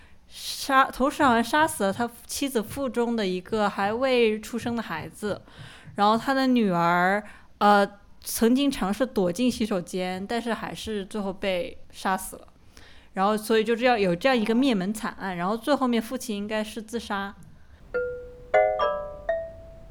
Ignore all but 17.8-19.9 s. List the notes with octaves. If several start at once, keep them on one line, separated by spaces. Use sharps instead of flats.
B4
G#4 C5 D#5 F#5
A#4 D5 B5 D6
E5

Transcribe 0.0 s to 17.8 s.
杀，同时好像杀死了他妻子腹中的一个还未出生的孩子，然后他的女儿，呃，曾经尝试躲进洗手间，但是还是最后被杀死了。然后所以就这样有这样一个灭门惨案，然后最后面父亲应该是自杀，